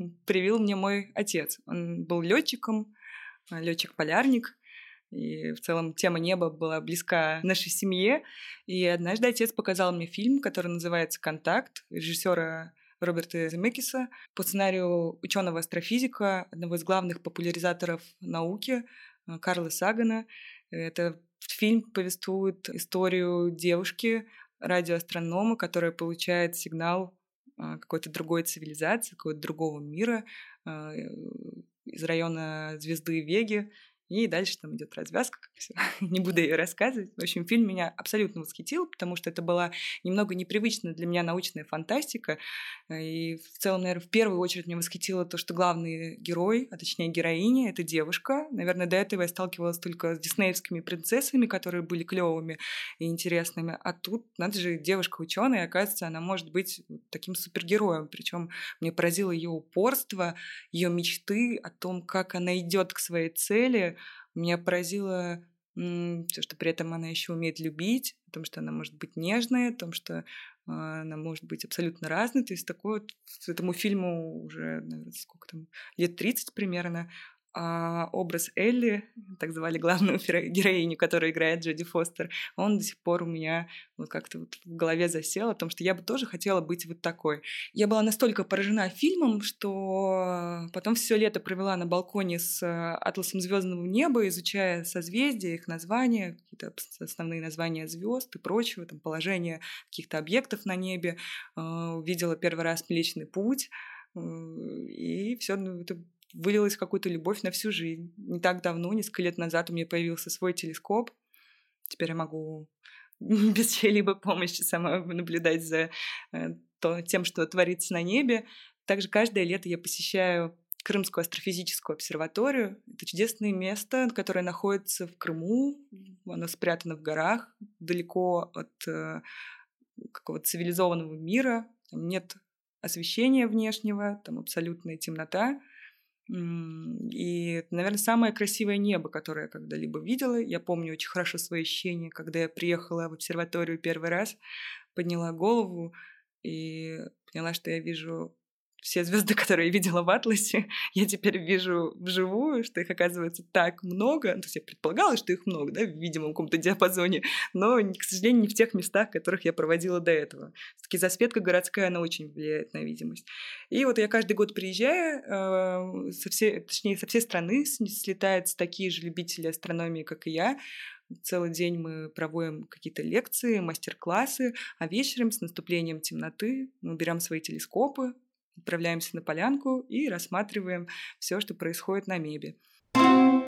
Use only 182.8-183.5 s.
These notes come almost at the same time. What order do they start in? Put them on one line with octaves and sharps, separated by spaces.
C4 E4 F#4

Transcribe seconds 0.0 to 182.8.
привил мне мой отец. Он был летчиком, э, летчик-полярник. И в целом тема неба была близка нашей семье. И однажды отец показал мне фильм, который называется «Контакт» режиссера Роберта Земекиса по сценарию ученого астрофизика, одного из главных популяризаторов науки э, Карла Сагана. Это фильм повествует историю девушки, радиоастронома, которая получает сигнал а, какой-то другой цивилизации, какого-то другого мира а, из района звезды Веги, и дальше там идет развязка, как все. не буду ее рассказывать. В общем, фильм меня абсолютно восхитил, потому что это была немного непривычная для меня научная фантастика. И в целом, наверное, в первую очередь меня восхитило то, что главный герой, а точнее героиня, это девушка. Наверное, до этого я сталкивалась только с диснеевскими принцессами, которые были клевыми и интересными. А тут, надо же, девушка ученая, оказывается, она может быть таким супергероем. Причем мне поразило ее упорство, ее мечты о том, как она идет к своей цели, меня поразило то, что при этом она еще умеет любить, о том, что она может быть нежной, о том, что а, она может быть абсолютно разной. То есть такой вот этому фильму уже, наверное, сколько там, лет 30 примерно, а образ Элли, так звали главную героиню, которую играет Джоди Фостер, он до сих пор у меня вот как-то вот в голове засел о том, что я бы тоже хотела быть вот такой. Я была настолько поражена фильмом, что потом все лето провела на балконе с э, атласом звездного неба, изучая созвездия, их названия, какие-то основные названия звезд и прочего, там положение каких-то объектов на небе. Э, увидела первый раз Млечный путь, э, и все ну, это вылилась в какую-то любовь на всю жизнь. Не так давно, несколько лет назад у меня появился свой телескоп. Теперь я могу без чьей-либо помощи сама наблюдать за э, то, тем, что творится на небе. Также каждое лето я посещаю Крымскую астрофизическую обсерваторию. Это чудесное место, которое находится в Крыму. Оно спрятано в горах, далеко от э, какого-то цивилизованного мира. Там нет освещения внешнего, там абсолютная темнота. И наверное, самое красивое небо, которое я когда-либо видела. Я помню очень хорошо свои ощущения, когда я приехала в обсерваторию первый раз, подняла голову и поняла, что я вижу все звезды, которые я видела в Атласе, я теперь вижу вживую, что их оказывается так много. То есть я предполагала, что их много, да, в видимом каком-то диапазоне, но, к сожалению, не в тех местах, которых я проводила до этого. Все-таки засветка городская, она очень влияет на видимость. И вот я каждый год приезжаю, э, со всей, точнее, со всей страны слетаются такие же любители астрономии, как и я, Целый день мы проводим какие-то лекции, мастер-классы, а вечером с наступлением темноты мы берем свои телескопы, отправляемся на полянку и рассматриваем все, что происходит на небе.